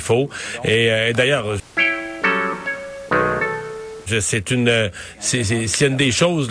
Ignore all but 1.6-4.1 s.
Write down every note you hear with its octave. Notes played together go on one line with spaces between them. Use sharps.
E4 C#5 G5
F#3 G3 C#4 A4
C#5
B1 D#3 G#3 A3
A4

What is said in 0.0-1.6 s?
faux. Et, euh, d'ailleurs,